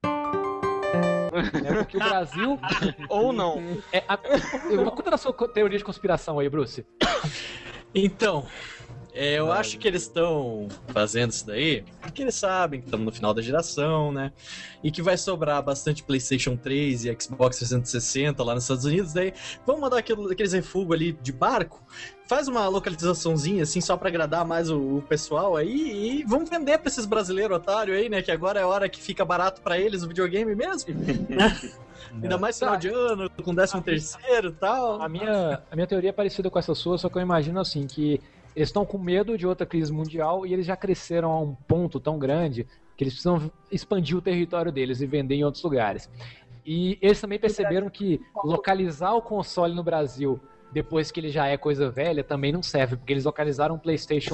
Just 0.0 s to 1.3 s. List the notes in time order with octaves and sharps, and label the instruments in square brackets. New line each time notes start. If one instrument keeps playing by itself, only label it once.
[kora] D4 [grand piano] C6
[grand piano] D6
[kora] G4
[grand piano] C6
[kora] G4 [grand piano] C6
[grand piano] D5
[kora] F3
[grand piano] D5